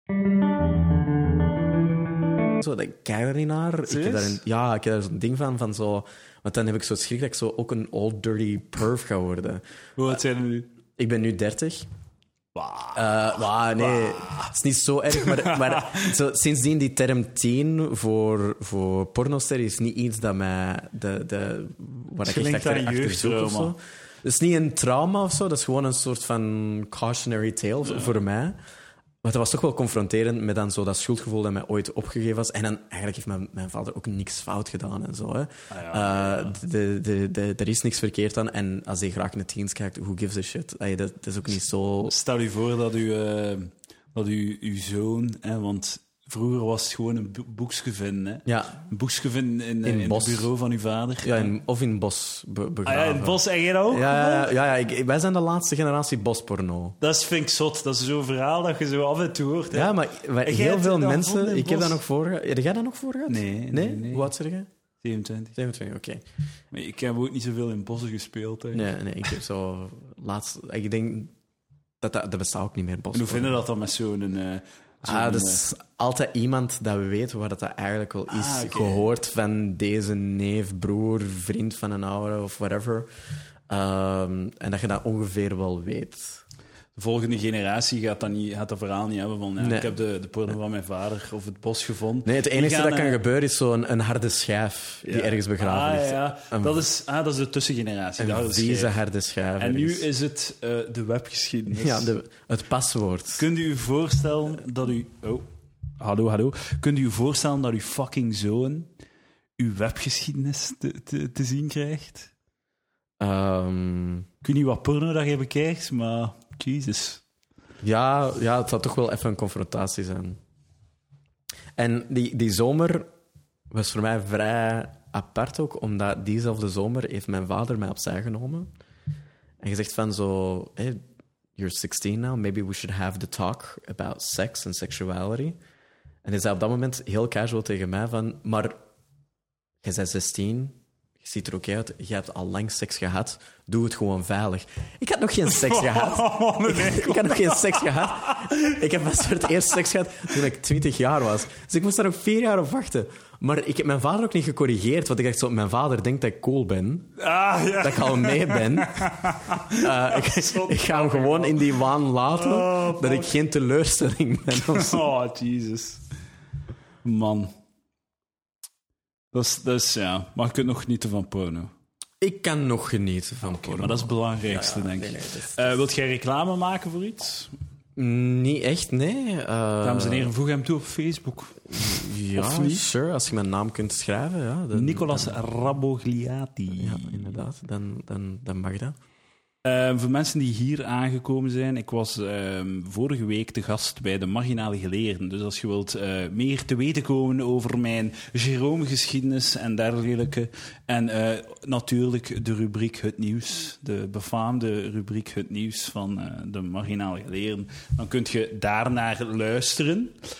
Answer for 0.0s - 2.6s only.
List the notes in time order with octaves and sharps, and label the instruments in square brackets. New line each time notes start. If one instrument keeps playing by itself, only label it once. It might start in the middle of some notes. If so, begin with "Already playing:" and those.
[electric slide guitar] G3
G3
D4
E2
E2
D3
D3
E2
D4
E3
E3
E3
E3
D4
A3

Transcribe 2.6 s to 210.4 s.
zo, dan kijk ik er niet naar. Ik heb daar een, ja, ik heb daar zo'n ding van, van zo... Want dan heb ik zo schrik dat ik zo ook een old dirty perv ga worden. Hoe oud zijn nu? Ik ben nu 30. Uh, wauw, nee, het is niet zo erg, maar, maar zo, sindsdien die term teen voor, voor pornoster is niet iets dat mij, de, de, waar ik echt achter, achter zoek of zo. Het is niet een trauma of zo, dat is gewoon een soort van cautionary tale voor mij. Maar dat was toch wel confronterend met dan zo dat schuldgevoel dat mij ooit opgegeven was. En dan eigenlijk heeft mijn, mijn vader ook niks fout gedaan en zo. Hè. Eh, de, de, de, er is niks verkeerd aan. En als hij graag naar teens kijkt, who gives a shit? Dat, dat is ook niet zo... Stel je voor dat, u, eh, dat u, uw zoon, hè, want vroeger was het gewoon een bo- boekje vinden. Hè. Ja, Een boekje vinden in, In in, Bos. het bureau van uw vader. ja in, of in bos be- Ah, begraven. ja, in het bos, en jij ook? Ja, ja, ja, ja, ik- wij zijn de laatste generatie bosporno. Dat is, vind ik zot. Dat is zo'n verhaal dat je zo af en toe hoort. hè. Ja, maar wij- heel veel het mensen... Ik heb bos? dat nog voor. Heb jij dat nog voor gehad? Nee, Nee? nee, nee. Hoe oud zeg je? 27. 27, oké. Maar ik heb ook niet zoveel in bossen gespeeld. Hè. Nee, nee, ik heb zo... Laatst... Ik denk... Dat, dat, dat bestaat ook niet meer, En hoe vinden dat dan met zo'n... Ah, dat is altijd iemand dat weet waar dat, dat eigenlijk wel is. Ah. Gehoord van deze neef, broer, vriend van een oude of whatever. Ehm, en dat je dat ongeveer wel weet. De volgende generatie gaat dat, niet, gaat dat verhaal niet hebben van... Ja, Nee. Ik heb de, de porno van mijn vader of het bos gevonden. Nee, het enige dat kan eh, gebeuren is zo'n een harde schijf die ja. ergens begraven ah, ligt. Ja, dat, is, ah, dat is de tussengeneratie. de Een harde schijf. harde schijf. En nu is het eh, de webgeschiedenis. Ja, de, het paswoord. Kunt u u voorstellen dat u... Oh, hallo, hallo. Kunt u u voorstellen dat uw fucking zoon uw webgeschiedenis te, te, te zien krijgt? Ehm, Ik weet niet wat porno dat je bekijkt, maar... Jesus. ja, ja, het zou toch wel even een confrontatie zijn. En die, die zomer was voor mij vrij apart ook, omdat diezelfde zomer heeft mijn vader mij opzij genomen. En gezegd van zo, hey, you're 16 now, maybe we should have the talk about sex and sexuality. En hij zei op dat moment heel casual tegen mij van, maar je bent 16, je ziet er ook uit, je hebt al lang seks gehad, doe het gewoon veilig. Ik had nog geen seks gehad. ik had nog geen seks gehad. Ik heb pas voor het eerst seks gehad toen ik 20 jaar was. Dus ik moest daar nog vier jaar op wachten. Maar ik heb mijn vader ook niet gecorrigeerd, want ik dacht zo, mijn vader denkt dat ik cool ben, Ah, ja. dat ik al mee ben. Eh, ik, ik ga hem gewoon in die waan laten, Oh, dat ik geen teleurstelling ben. of zo. Oh, Jesus. Man. Dat is, dat is, ja... Maar je kunt nog genieten van porno. Ik kan nog genieten van porno. Maar dat is het belangrijkste, Ja, ja, denk ik. nee, is- Eh, wilt jij reclame maken voor iets? Niet echt, nee. Eh, Dames en heren, voeg hem toe op Facebook. Ja, Of niet? sure, als je mijn naam kunt schrijven. Ja, dan, Nicolas Rabogliati. Ja, inderdaad, dan, dan, dan mag dat. Eh, voor mensen die hier aangekomen zijn, ik was ehm, vorige week de gast bij de Marginale Geleerden. Dus als je wilt eh, meer te weten komen over mijn Jerome-geschiedenis en dergelijke. En eh, natuurlijk de rubriek Het Nieuws, de befaamde rubriek Het Nieuws van eh, de Marginale Geleerden. Dan kunt je daarnaar luisteren.